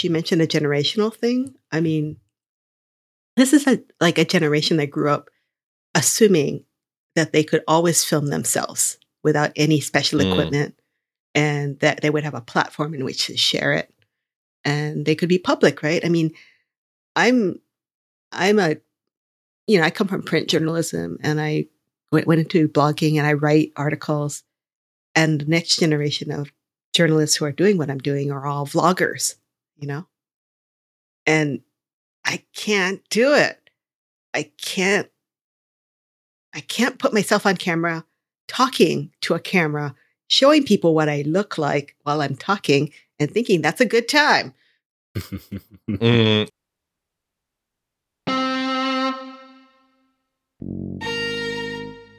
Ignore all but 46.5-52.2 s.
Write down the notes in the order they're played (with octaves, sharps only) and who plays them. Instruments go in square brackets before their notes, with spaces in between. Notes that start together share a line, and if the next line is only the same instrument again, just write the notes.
[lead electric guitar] C4
[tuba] F#1
[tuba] G#1 [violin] A#4 A#5